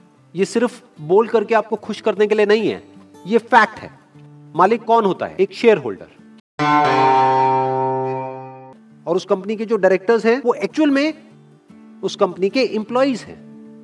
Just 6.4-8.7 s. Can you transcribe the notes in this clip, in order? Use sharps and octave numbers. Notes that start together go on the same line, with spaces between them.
D3
C3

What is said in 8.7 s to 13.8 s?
और उस कंपनी के जो डायरेक्टर्स हैं, वो एक्चुअल में उस कंपनी के इंप्लॉइज हैं,